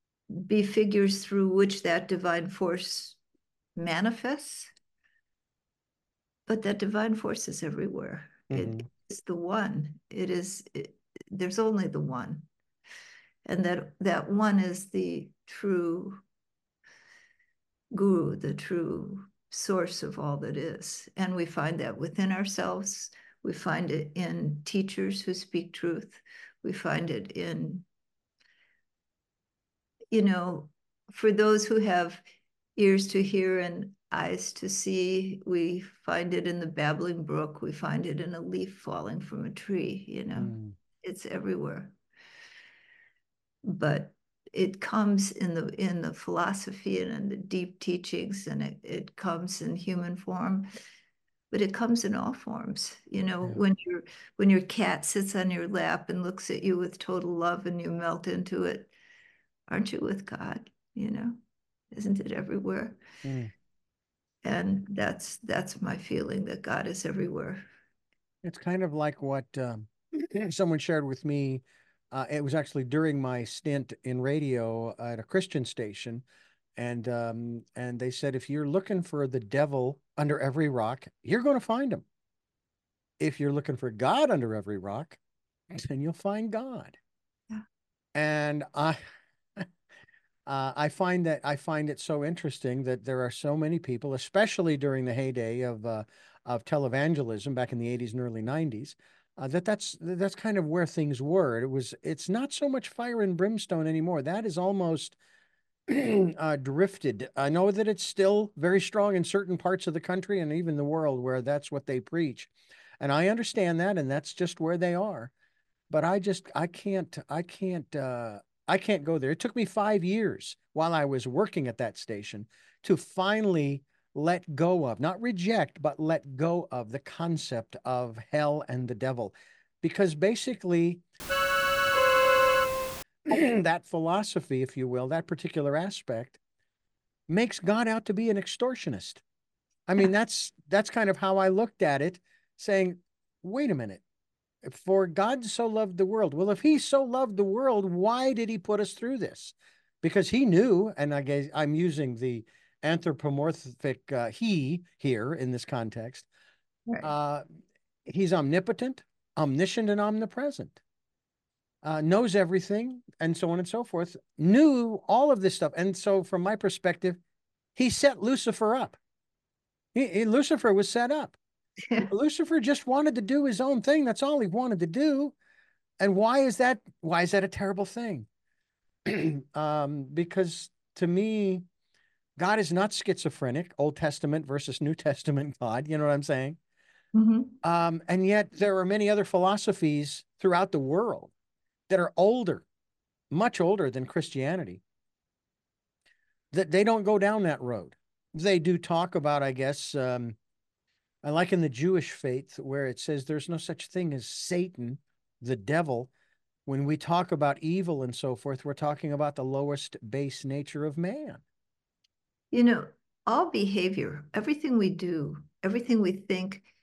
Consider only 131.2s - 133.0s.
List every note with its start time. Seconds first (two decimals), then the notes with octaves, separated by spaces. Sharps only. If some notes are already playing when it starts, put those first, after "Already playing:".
131.30 C#5 E6 F#6
131.95 C5